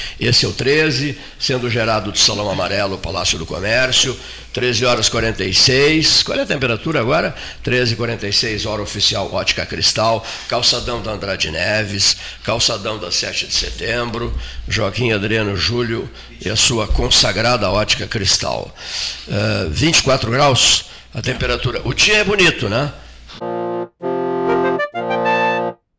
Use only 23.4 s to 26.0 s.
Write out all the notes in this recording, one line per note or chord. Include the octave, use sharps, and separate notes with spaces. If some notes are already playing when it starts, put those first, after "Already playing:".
Already playing: A#2 F3
C3 F3
A#4
C5
D5
A#2 F3 F5
G5
A5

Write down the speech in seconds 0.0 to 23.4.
Esse é o 13, sendo gerado do Salão Amarelo, Palácio do Comércio, 13 horas 46. Qual é a temperatura agora? 13 46, hora oficial Ótica Cristal, calçadão da Andrade Neves, calçadão da 7 de setembro, Joaquim Adriano Júlio e a sua consagrada Ótica Cristal. Eh, 24 graus a temperatura. O dia é bonito, né?